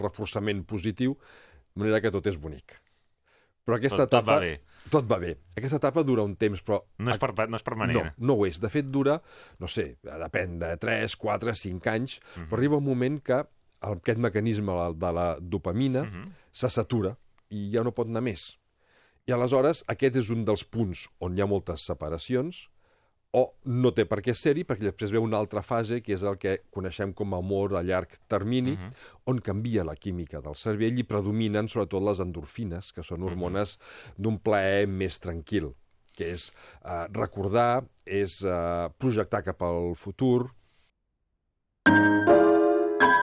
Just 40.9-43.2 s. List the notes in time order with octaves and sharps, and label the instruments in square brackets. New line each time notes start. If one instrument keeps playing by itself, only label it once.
[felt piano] G#2 A#5 [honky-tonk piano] G6
[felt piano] E4 G#4 [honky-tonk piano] F4 D5
[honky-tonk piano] B5 G6 G#6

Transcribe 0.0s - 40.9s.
reforçament positiu, de manera que tot és bonic. Però aquesta tot, etapa... Tot va bé. Tot va bé. Aquesta etapa dura un temps, però... No és, per, no és permanent. No, no ho és. De fet, dura, no sé, depèn de 3, 4, 5 anys, mm -hmm. però arriba un moment que aquest mecanisme de la dopamina mm -hmm. se satura i ja no pot anar més. I aleshores aquest és un dels punts on hi ha moltes separacions, o no té per què ser-hi, perquè després ve una altra fase, que és el que coneixem com a amor a llarg termini, uh -huh. on canvia la química del cervell i predominen sobretot les endorfines, que són hormones uh -huh. d'un plaer més tranquil, que és eh, recordar, és eh, projectar cap al futur...